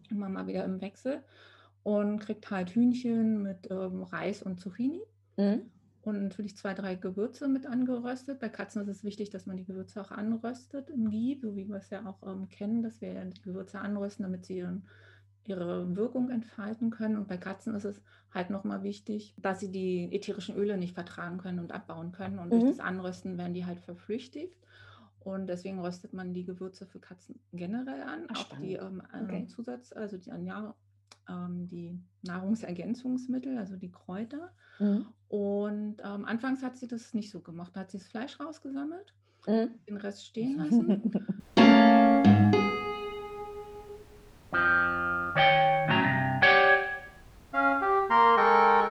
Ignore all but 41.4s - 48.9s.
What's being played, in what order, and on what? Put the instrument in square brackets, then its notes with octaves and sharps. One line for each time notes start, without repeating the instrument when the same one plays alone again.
[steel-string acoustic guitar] A3 A#3 C#4 F5 A5
G#2
G#4
[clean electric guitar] F2 F3
D#3 C#5 D5 G5
A2 C#3 F#3 A#4 A#5
E2 G2 C3
G4 C#5 D5 F#5 G5
[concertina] C#4 F5
G4
A#3 A#4 A#5 C6
G#3 A4 A#4 G5 C#6